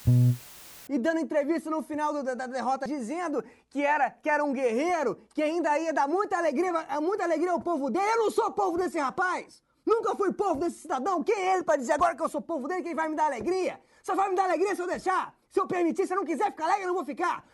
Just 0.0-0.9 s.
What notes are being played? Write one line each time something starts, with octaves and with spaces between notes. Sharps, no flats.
B2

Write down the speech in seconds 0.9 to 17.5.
E dando entrevista no final do, da, da, derrota, dizendo que era, que era um guerreiro, que ainda ia dar muita alegria, muita alegria ao povo dele. Eu não sou povo desse rapaz! Nunca fui povo desse cidadão. Quem é ele para dizer agora que eu sou povo dele? Quem vai me dar alegria? Só vai me dar alegria se eu deixar. Se eu permitir, se eu não quiser ficar alegre, eu não vou ficar.